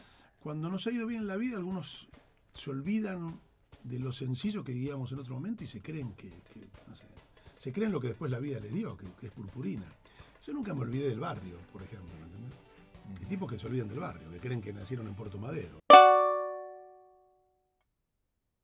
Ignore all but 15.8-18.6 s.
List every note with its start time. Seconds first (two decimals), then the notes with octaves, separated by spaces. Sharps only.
15.90 F#4 D5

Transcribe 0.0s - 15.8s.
Cuando nos ha ido bien en la vida, algunos se olvidan de lo sencillo que guiamos en otro momento y se creen que, que, no sé, se creen lo que después la vida les dio, que, que es purpurina. Yo nunca me olvidé del barrio, por ejemplo, ¿me entendés? Hay tipos que se olvidan del barrio, que creen que nacieron en Puerto Madero.